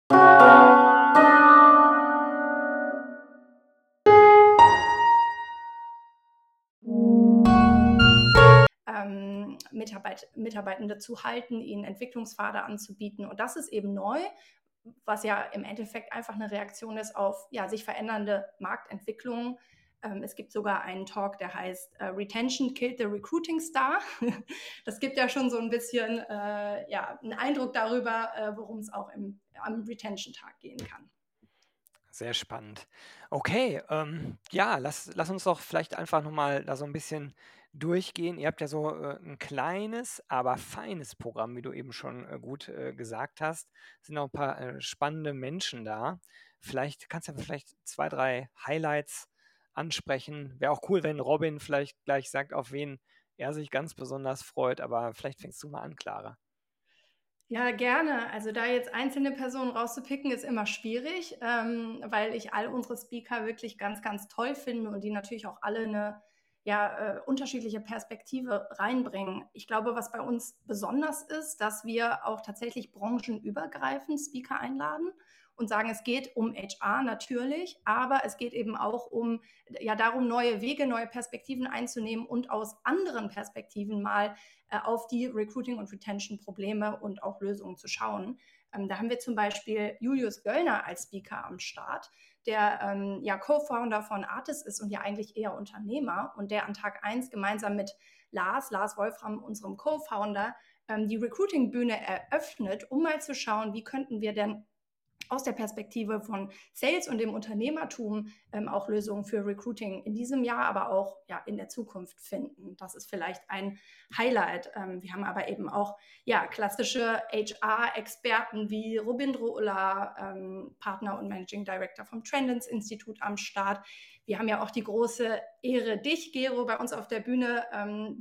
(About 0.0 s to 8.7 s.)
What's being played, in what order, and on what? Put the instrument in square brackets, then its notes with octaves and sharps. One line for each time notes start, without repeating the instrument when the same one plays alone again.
[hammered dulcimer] C#3 F#4
B3 F5 A5
D4 D#5
[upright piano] G#4
A#5
[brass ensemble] G#3 A#3
[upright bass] D#1 [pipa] F#4
[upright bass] A#2 C4 [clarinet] F6
[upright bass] B2 [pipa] A4 C#5 [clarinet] A#4